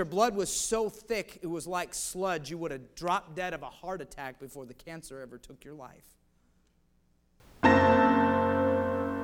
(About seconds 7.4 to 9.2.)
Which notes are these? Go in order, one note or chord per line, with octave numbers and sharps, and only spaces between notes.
F#1 C4 A5 A#6